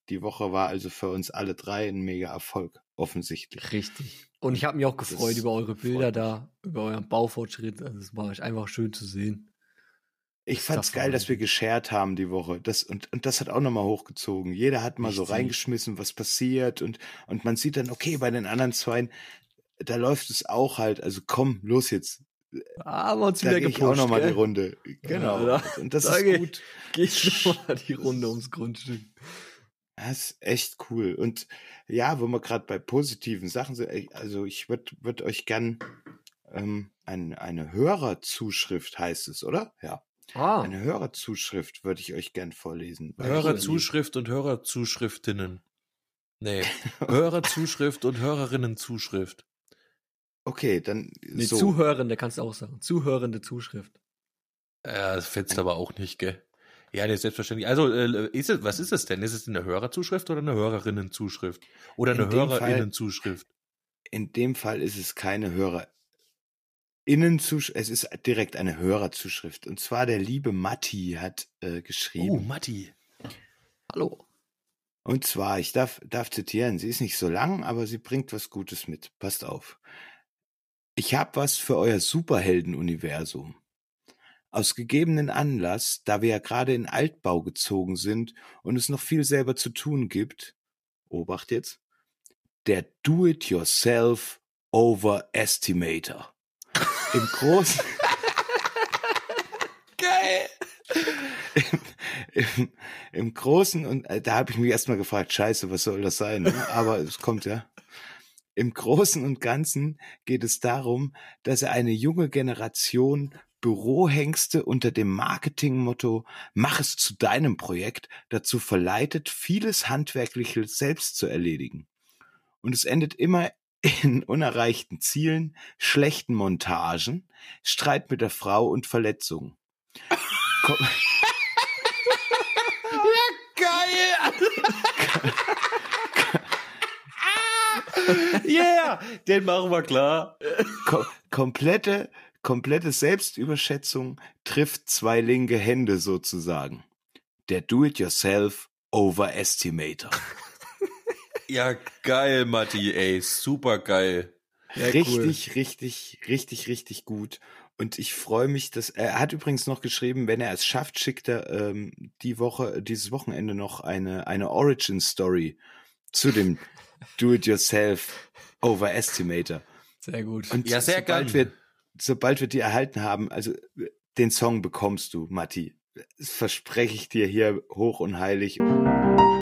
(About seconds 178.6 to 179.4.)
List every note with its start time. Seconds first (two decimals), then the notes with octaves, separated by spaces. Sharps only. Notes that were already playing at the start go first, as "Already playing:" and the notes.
Already playing: G3 A#3
178.69 C3
178.86 C2
179.02 G3
179.18 A#5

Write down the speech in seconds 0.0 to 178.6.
Die Woche war also für uns alle drei ein mega Erfolg, offensichtlich. Richtig. Und ich habe mich auch gefreut Das über eure Bilder da, über euren Baufortschritt. Also es war einfach schön zu sehen. Ich fand's man geil, dass wir geshared haben die Woche. Das, und, und das hat auch nochmal hochgezogen. Jeder hat mal so Richtig. reingeschmissen, was passiert und, und man sieht dann, okay, bei den anderen zwei, da läuft es auch halt. Also komm, los jetzt. Haben wir uns Da wieder gehe ich gepusht, auch nochmal die? Runde. Genau. Ja, und das da ist geh- gut. Geht nochmal die Runde ums Grundstück. Das ist echt cool. Und ja, wo wir gerade bei positiven Sachen sind, also ich würde würd euch gern ähm, ein, eine Hörerzuschrift heißt es, oder? Ja. Ah, Eine Hörerzuschrift würde ich euch gern vorlesen. Hörerzuschrift und Hörerzuschriftinnen. Nee, Hörerzuschrift und Hörerinnenzuschrift. Okay, dann nee, so. Zuhörende kannst du auch sagen. Zuhörende Zuschrift. Ja, das fetzt aber auch nicht, gell? Ja, nee, selbstverständlich. Also, äh, ist es, was ist es denn? Ist es eine Hörerzuschrift oder eine Hörerinnenzuschrift? Oder eine In dem Fall- Hörerinnenzuschrift? In dem Fall ist es keine Hörer. Innenzuschrift, es ist direkt eine Hörerzuschrift. Und zwar der liebe Matti hat äh, Oh, geschrieben. Matti. Hallo. Und zwar, ich darf, darf zitieren, sie ist nicht so lang, aber sie bringt was Gutes mit. Passt auf. Ich hab was für euer Superhelden-Universum. Aus gegebenen Anlass, da wir ja gerade in Altbau gezogen sind und es noch viel selber zu tun gibt, Obacht jetzt, der Do-it-yourself Overestimator. Im Großen, Geil! im, im Großen und äh, da habe ich mich erstmal gefragt, scheiße, was soll das sein? ne? Aber es kommt ja. Im Großen und Ganzen geht es darum, dass er eine junge Generation Bürohengste unter dem Marketingmotto Mach es zu deinem Projekt dazu verleitet, vieles Handwerkliches selbst zu erledigen. Und es endet immer in unerreichten Zielen, schlechten Montagen, Streit mit der Frau und Verletzungen. Ko- Geil! yeah! Den machen wir klar. Ko komplette, komplette Selbstüberschätzung trifft zwei linke Hände sozusagen. Der Do-it-yourself Overestimator. Ja, geil, Matti, ey, super geil. Ja, richtig, richtig, richtig, richtig gut. Und ich freue mich, dass er hat übrigens noch geschrieben, wenn er es schafft, schickt er ähm, die Woche, dieses Wochenende noch eine eine Origin Story zu dem Do-it-yourself Overestimator. Sehr gut. Und Ja, sehr sobald gern. wir, sobald wir die erhalten haben, also den Song bekommst du, Matti. Das verspreche ich dir hier hoch und heilig.